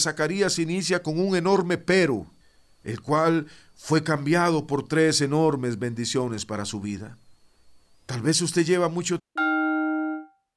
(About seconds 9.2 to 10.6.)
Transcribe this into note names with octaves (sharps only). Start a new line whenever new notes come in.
D#4 G5 F6